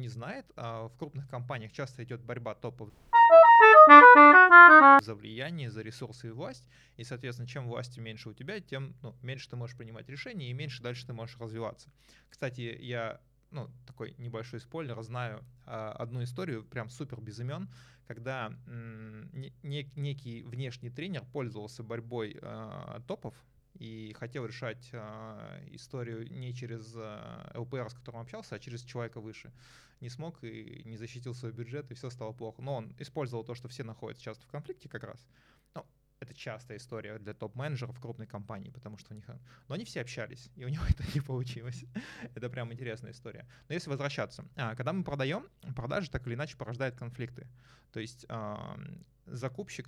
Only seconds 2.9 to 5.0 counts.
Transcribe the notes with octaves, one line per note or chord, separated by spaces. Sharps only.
A#5
E5
A#5
A4
D#5
D4
B4
D4
F#4
F4
D#4
C#4